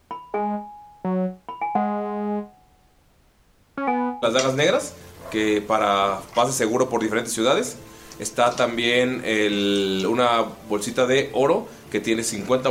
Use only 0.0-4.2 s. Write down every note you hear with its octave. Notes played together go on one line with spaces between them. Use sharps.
B5
G#3 G#5
F#3
B5
G#5
G#3 F#5
C#4
B3 G#5